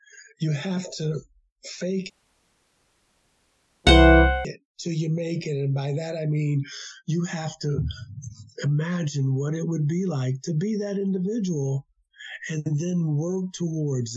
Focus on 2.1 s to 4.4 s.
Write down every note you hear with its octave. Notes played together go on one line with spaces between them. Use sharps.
C2 E3 C5 F#5